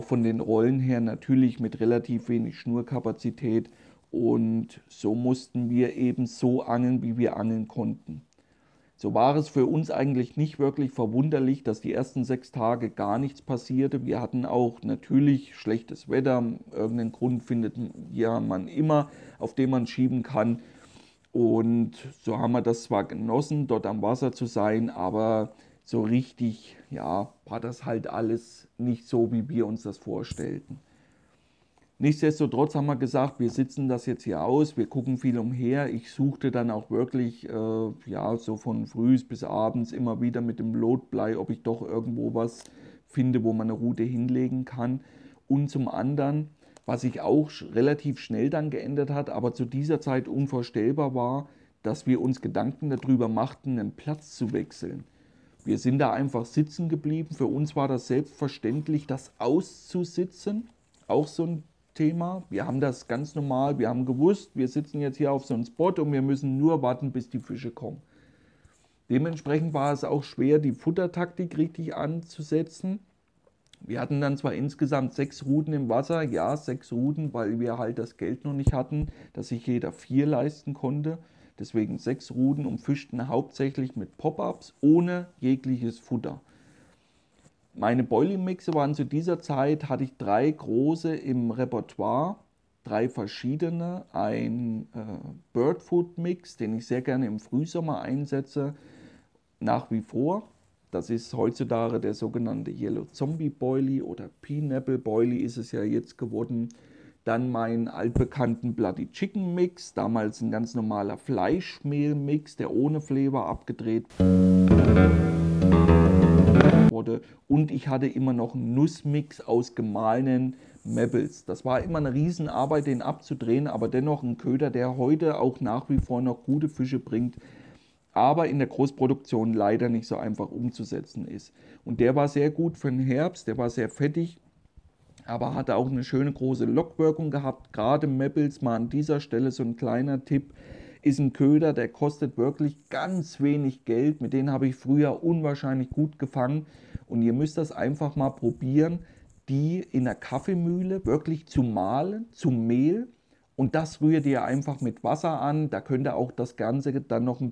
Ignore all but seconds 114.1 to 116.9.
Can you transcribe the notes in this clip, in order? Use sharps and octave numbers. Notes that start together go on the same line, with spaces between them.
F#2
E2 A2
F#2 B2
E2 A2
F#2
E2
F#2
E2
E2
F#2
E2
F#2
E2 A2
F#2 B2
D3 F#3
E3 A3